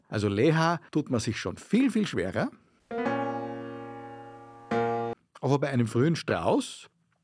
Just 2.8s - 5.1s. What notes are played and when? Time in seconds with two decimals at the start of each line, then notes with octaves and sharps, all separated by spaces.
2.91 A#3
2.98 B3
3.05 A#2 C#4
4.71 A#2 A#3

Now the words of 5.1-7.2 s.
aber bei einem frühen Strauß,